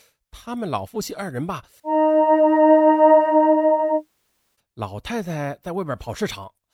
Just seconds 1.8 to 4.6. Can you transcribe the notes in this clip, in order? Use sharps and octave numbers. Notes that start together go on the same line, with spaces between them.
D#4 D#5 A#5